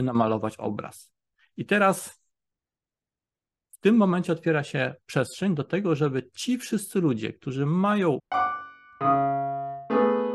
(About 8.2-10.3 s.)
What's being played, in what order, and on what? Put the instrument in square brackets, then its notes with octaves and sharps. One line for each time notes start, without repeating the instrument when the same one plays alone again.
[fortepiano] F#5 D6
C#3 D#6
A3 B3 G#4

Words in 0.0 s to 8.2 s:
namalować obraz. I teraz w tym momencie otwiera się przestrzeń do tego, żeby ci wszyscy ludzie, którzy mają